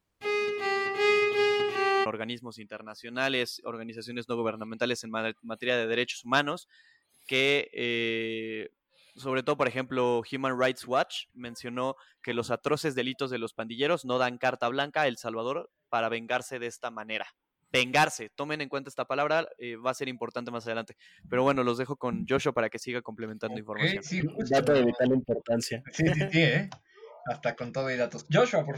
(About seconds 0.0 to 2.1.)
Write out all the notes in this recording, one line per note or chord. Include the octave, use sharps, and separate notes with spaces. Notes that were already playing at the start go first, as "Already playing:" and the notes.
G#4
G4
G#4
G#4
G4